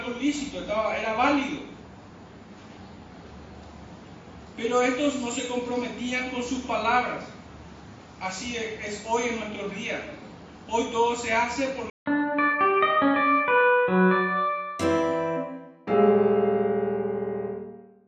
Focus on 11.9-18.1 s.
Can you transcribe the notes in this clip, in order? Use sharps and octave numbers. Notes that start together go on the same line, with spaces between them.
D4
D5
G4
D#5
C#4
D5
B4
F#3
D5
E3 C4 E4 D5
D#1 G#3 F5 E6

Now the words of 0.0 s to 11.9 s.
algo lícito, estaba, era válido. Pero estos no se comprometían con sus palabras. Así es hoy en nuestros días. Hoy todo se hace por